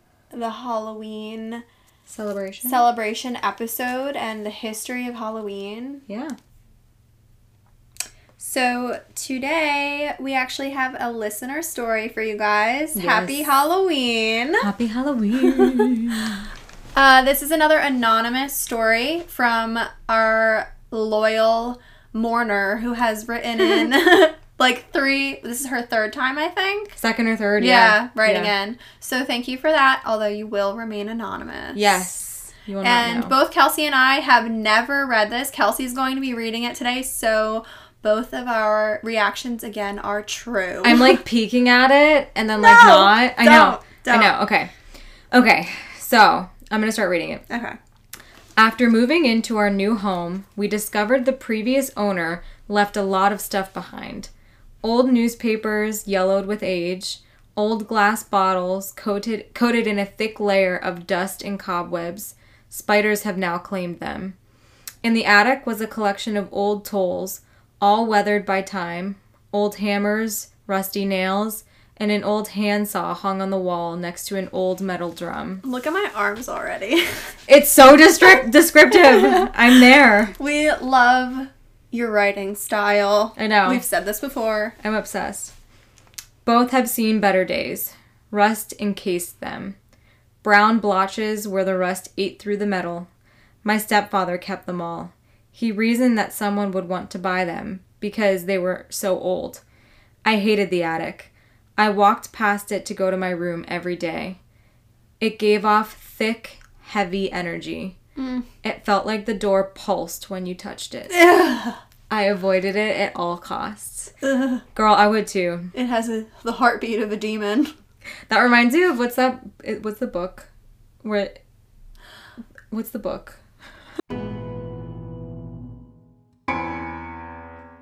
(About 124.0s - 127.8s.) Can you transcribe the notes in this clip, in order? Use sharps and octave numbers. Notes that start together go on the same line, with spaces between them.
G#1 E2 A#2 G#3 B3 B4
E2 C4 G#5 B5 C#7 D7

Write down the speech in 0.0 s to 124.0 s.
the Halloween Celebration. celebration episode and the history of Halloween. yeah. So today we actually have a listener story for you guys. Yes. Happy Halloween. Happy Halloween. Uh, this is another anonymous story from our loyal mourner who has written in like three. This is her third time, I think. Second or third, Yeah, yeah. writing Yeah. in. So thank you for that. Although you will remain anonymous. Yes. You will not And both Kelsey and I have never read this. Kelsey's going to be reading it today, so both of our reactions again are true. I'm like peeking at it and then like No, not. I know. don't, I know. Okay. Okay. So I'm gonna start reading it. okay. After moving into our new home, we discovered the previous owner left a lot of stuff behind. Old newspapers yellowed with age, old glass bottles coated coated in a thick layer of dust and cobwebs. Spiders have now claimed them. In the attic was a collection of old tools, all weathered by time, old hammers, rusty nails, and an old handsaw hung on the wall next to an old metal drum. Look at my arms already. It's so descrip- descriptive. I'm there. we love your writing style. I know. We've said this before. I'm obsessed. Both have seen better days. Rust encased them. Brown blotches where the rust ate through the metal. My stepfather kept them all. He reasoned that someone would want to buy them because they were so old. I hated the attic. I walked past it to go to my room every day. It gave off thick, heavy energy. It felt like the door pulsed when you touched it. I avoided it at all costs. Ugh. Girl, I would too. It has a, the heartbeat of a demon. That reminds me of what's that? What's the book? Where? What's the book?